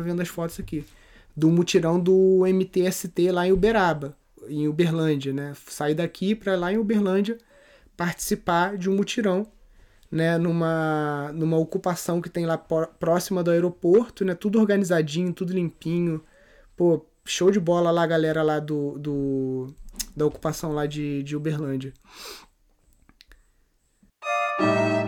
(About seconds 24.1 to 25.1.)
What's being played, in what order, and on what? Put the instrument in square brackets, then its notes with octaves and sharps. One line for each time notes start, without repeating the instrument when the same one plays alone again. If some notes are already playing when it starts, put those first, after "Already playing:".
[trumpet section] D5 [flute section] F5 [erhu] D#6
[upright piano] A2 G3 [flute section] D#4 [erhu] E5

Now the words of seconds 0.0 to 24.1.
vendo as fotos aqui, do mutirão do MTST lá em Uberaba, em Uberlândia, né? Saí daqui para lá em Uberlândia participar de um mutirão, né, numa, numa ocupação que tem lá próxima do aeroporto, né? Tudo organizadinho, tudo limpinho. Pô, show de bola lá, galera lá do, do da ocupação lá de, de Uberlândia.